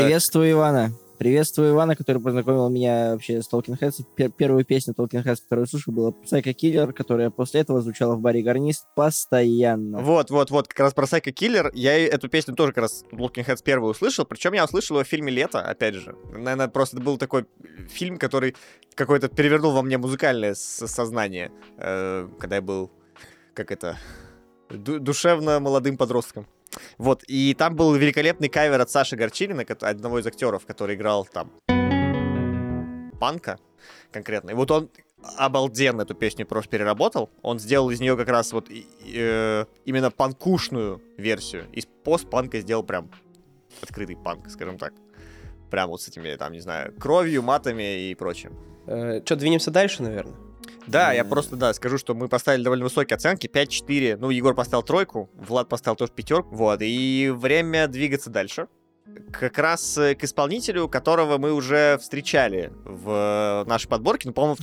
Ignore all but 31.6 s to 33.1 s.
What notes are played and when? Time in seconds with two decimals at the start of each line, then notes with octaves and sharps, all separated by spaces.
31.69 F#2 B3
31.86 C#3 C#4
32.02 C#3
32.14 B3
32.19 F#2
32.35 B2
32.53 B2
32.70 E2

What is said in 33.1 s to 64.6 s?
панка конкретно. И вот он обалденно эту песню просто переработал. Он сделал из нее как раз вот э, именно панкушную версию. Из постпанка сделал прям открытый панк, скажем так. Прям вот с этими, там, не знаю, кровью, матами и прочим. Что, двинемся дальше, наверное? Да, я просто, да, скажу, что мы поставили довольно высокие оценки, 5-4, ну, Егор поставил тройку, Влад поставил тоже пятерку, вот, и время двигаться дальше. Как раз э, к исполнителю, которого мы уже встречали в нашей подборке, ну, по-моему, в